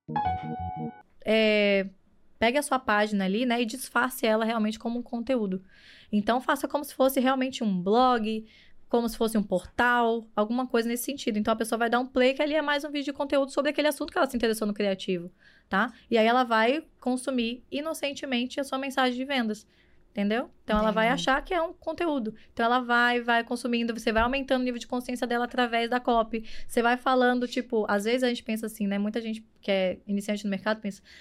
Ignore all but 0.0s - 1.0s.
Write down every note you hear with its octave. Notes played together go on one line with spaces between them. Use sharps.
D#3 A#3
G#5
F2 F#5
D#3 A#3
F2
D#3 A#3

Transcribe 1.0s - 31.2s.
é, Pegue a sua página ali, né, e disfarce ela realmente como um conteúdo. Então, faça como se fosse realmente um blog, como se fosse um portal, alguma coisa nesse sentido. Então, a pessoa vai dar um play que ali é mais um vídeo de conteúdo sobre aquele assunto que ela se interessou no criativo, tá? E aí ela vai consumir inocentemente a sua mensagem de vendas. Entendeu? Então ela vai achar que é um conteúdo. Então ela vai, vai consumindo, você vai aumentando o nível de consciência dela através da copy. Você vai falando, tipo, às vezes a gente pensa assim, né? Muita gente que é iniciante no mercado pensa,